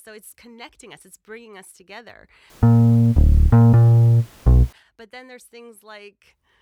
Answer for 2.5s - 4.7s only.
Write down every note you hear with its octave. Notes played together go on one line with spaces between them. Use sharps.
A#2
D1
A#2
A#2
B1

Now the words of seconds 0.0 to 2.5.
So it's connecting us, it's bringing us together.